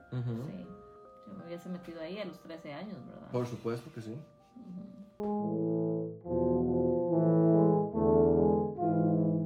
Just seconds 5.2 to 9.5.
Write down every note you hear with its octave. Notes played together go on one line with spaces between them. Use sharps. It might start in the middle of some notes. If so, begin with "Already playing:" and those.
Already playing: G#3
A2 E3
E2 B2 F3
F3
A2 E3
G#3
E2 D3 A3
G#3
G#2 E3 F4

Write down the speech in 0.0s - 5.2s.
Ujú. Sí, yo me hubiese metido ahí a los 13 años, ¿verdad? Por supuesto que sí.